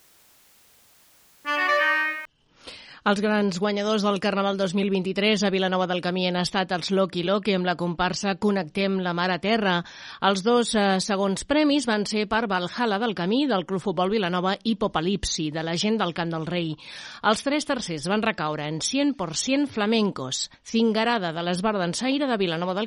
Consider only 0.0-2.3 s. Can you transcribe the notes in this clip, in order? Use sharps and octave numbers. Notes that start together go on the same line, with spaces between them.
D4
F#4
D5
D#4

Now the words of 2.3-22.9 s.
Els grans guanyadors del Carnaval 2023 a Vilanova del Camí han estat els Loki Loki amb la comparsa Connectem la Mar a Terra. Els dos eh, segons premis van ser per Valhalla del Camí, del Club Futbol Vilanova i Popalipsi, de la gent del Camp del Rei. Els tres tercers van recaure en 100% flamencos, Cingarada de l'Esbar d'Ensaire de Vilanova del